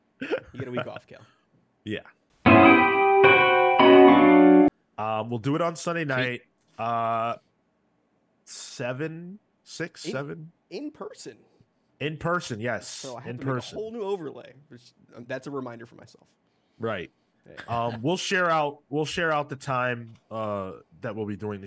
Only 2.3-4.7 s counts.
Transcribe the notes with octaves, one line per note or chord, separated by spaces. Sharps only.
B3 C#4 E4 C5
G4 G5 B5 D#6
F#4 C5 G5 B5 C#6
B3 C#4 F#4 D#5 B5
F#3 D4 F5 C#6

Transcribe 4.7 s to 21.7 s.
Um, we'll do it on Sunday night. Uh, seven, six, In- seven In person. in person. Yes, So I have in make a person. whole new overlay. Um, that's a reminder for myself. Right. Um we'll share out we'll share out the time uh that we'll be doing the